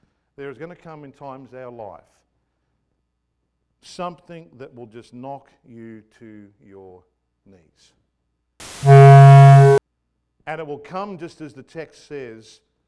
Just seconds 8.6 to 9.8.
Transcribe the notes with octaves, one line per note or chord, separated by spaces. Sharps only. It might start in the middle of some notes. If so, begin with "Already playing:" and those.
C#3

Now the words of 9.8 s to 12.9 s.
And it will come just as the text says,